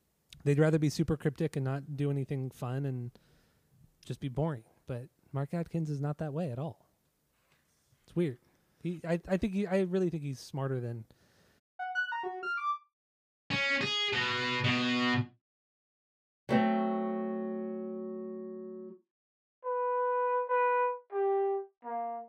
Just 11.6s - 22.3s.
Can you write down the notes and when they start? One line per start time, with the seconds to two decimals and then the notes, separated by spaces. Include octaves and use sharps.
11.79 F#5
11.95 F#6
12.12 A#5
12.23 F#4
12.43 F6
12.57 D6
13.51 C#4
13.81 G#4
14.13 B2
14.64 B2
16.49 F#3 A3 C4
19.64 B4
20.49 B4
21.12 G4
21.85 A#3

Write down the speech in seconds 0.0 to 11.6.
They'd rather be super cryptic and not do anything fun and just be boring. But Mark Adkins is not that way at all. It's weird. He, I, I think he, I really think he's smarter than